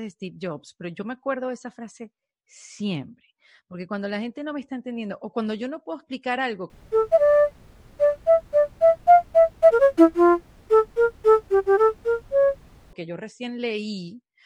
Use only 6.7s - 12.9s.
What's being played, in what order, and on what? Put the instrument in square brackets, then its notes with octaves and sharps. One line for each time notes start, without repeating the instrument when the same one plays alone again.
[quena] A4
E5
D5
D5
E5
D5
E5
F5
E5
E5
A#4
C#5
E4
F4
A4
A#4
A4
G4
G4
A4
A#4
C#5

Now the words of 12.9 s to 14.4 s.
que yo recién leí